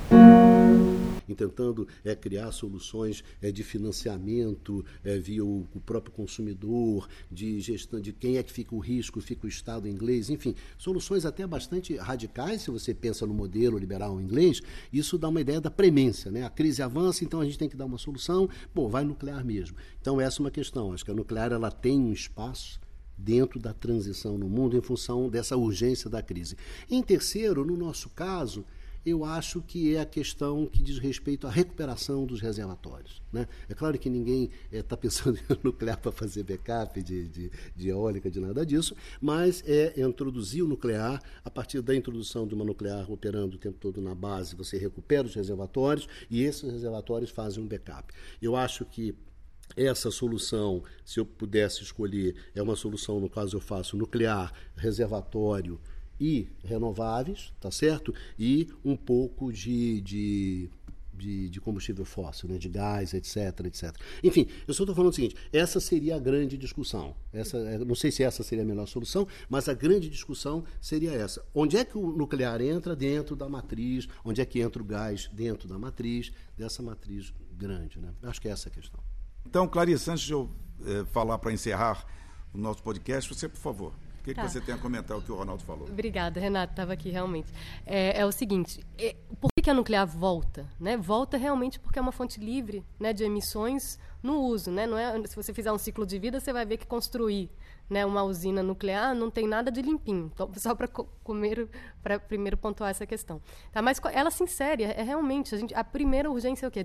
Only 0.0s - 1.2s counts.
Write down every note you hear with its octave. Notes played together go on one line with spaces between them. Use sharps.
F#3 A#3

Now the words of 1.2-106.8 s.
tentando é, criar soluções é, de financiamento é, via o, o, próprio consumidor, de gestão de quem é que fica o risco, fica o Estado inglês, enfim, soluções até bastante radicais, se você pensa no modelo liberal inglês, isso dá uma ideia da premência. Né? A crise avança, então a gente tem que dar uma solução, bom, vai nuclear mesmo. Então, essa é uma questão. Acho que a nuclear ela tem um espaço dentro da transição no mundo em função dessa urgência da crise. Em terceiro, no nosso caso, eu acho que é a questão que diz respeito à recuperação dos reservatórios. Né? É claro que ninguém está eh, é, pensando em nuclear para fazer backup de, de, de, eólica, de nada disso, mas é introduzir o nuclear, a partir da introdução de uma nuclear operando o tempo todo na base, você recupera os reservatórios e esses reservatórios fazem um backup. Eu acho que essa solução, se eu pudesse escolher, é uma solução, no caso eu faço nuclear, reservatório e renováveis, tá certo? E um pouco de, de de, de, combustível fóssil, né, de gás, etc, etc. Enfim, eu só estou falando o seguinte: essa seria a grande discussão. Essa, é, não sei se essa seria a melhor solução, mas a grande discussão seria essa: onde é que o nuclear entra dentro da matriz? Onde é que entra o gás dentro da matriz dessa matriz grande? Né? Acho que é essa a questão. Então, Clarice, antes de eu é, falar para encerrar o nosso podcast, você, por favor, o que, tá. que, você tem a comentar o que o Ronaldo falou? Obrigada, Renato, estava aqui realmente. É, é, o seguinte, é, por que a nuclear volta? Né? Volta realmente porque é uma fonte livre né, de emissões no uso. Né? Não é, se você fizer um ciclo de vida, você vai ver que construir né, uma usina nuclear não tem nada de limpinho. Então, só para comer, para primeiro pontuar essa questão. Tá? Mas ela se insere, é, é realmente, a, gente, a primeira urgência é o quê?